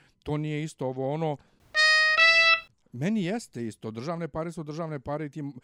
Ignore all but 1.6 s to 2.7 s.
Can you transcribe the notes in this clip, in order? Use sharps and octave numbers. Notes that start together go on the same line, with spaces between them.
D#5
E5 E6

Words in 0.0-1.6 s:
to nije isto ovo ono.